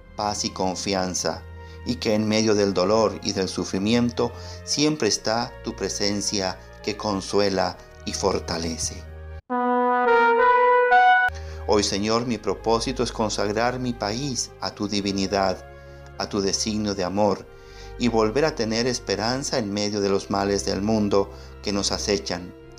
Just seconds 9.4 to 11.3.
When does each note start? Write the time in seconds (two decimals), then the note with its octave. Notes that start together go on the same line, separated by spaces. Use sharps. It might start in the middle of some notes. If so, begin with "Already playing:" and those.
9.51 B3
10.07 A#4
10.39 B4
10.91 F#5